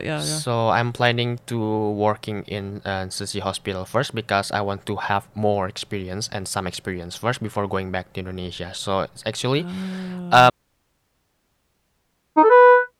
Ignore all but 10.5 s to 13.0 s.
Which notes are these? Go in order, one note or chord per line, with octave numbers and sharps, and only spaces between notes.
D#4
A4
B4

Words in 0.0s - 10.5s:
Yeah, yeah. so i'm planning to working in uh, Tzu Chi hospital first because i want to have more experience and some experience first before going back to indonesia so it's actually Ah.